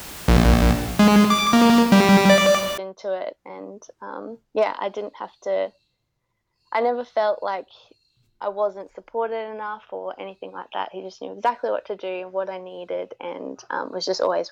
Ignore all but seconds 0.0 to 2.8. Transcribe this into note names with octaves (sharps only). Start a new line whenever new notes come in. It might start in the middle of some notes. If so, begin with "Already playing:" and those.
A#1
G#3
D6
A#3
G3
D5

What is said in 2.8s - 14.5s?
into it. And um, yeah, I didn't have to, I never felt like I wasn't supported enough or anything like that. He just knew exactly what to do, what I needed, and um, was just always